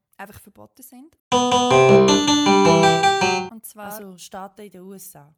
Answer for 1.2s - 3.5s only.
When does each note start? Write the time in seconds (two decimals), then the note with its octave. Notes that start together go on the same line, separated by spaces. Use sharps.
1.32 B3
1.52 B3
1.71 C3
1.89 C2
2.08 D4
2.28 D4
2.46 G3
2.65 E3
2.83 G4
3.03 G4
3.21 F#3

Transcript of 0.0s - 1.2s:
einfach verboten sind.